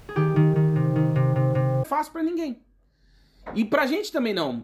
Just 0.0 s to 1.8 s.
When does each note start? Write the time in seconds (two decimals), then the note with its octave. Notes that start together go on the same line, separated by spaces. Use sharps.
0.09 G#4
0.16 D#3 G4
0.36 D#3
0.56 D#3
0.76 C3
0.96 D#3
1.16 C3
1.36 C3
1.55 C3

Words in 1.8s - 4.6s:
fácil pra ninguém. E pra gente também não.